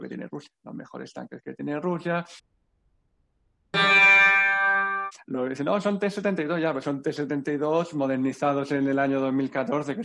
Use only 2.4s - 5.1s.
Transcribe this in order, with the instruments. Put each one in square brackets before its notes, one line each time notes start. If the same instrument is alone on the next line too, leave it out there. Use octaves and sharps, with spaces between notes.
[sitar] G3